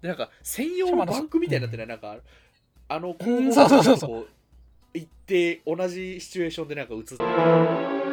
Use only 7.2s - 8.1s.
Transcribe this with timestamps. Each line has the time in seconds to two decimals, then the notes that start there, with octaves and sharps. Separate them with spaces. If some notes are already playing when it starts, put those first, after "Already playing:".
Already playing: D3 F3 A#3 E4 A#4
7.37 E3
7.71 C#4 G4 C#5